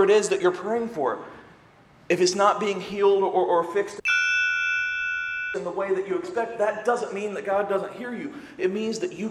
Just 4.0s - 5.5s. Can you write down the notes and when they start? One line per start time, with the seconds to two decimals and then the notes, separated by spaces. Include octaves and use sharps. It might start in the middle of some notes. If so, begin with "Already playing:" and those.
4.05 F6 F#6 D7 E7